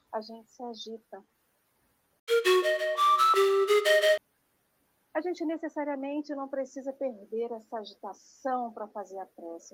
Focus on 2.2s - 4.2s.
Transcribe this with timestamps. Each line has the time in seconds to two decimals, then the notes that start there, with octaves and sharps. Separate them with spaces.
2.29 A#4
2.45 F#4
2.63 D#5
2.79 D#5
2.96 D6
3.18 E6
3.35 G4
3.68 G#4
3.85 D#5
4.02 D#5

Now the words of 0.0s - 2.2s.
a gente se agita.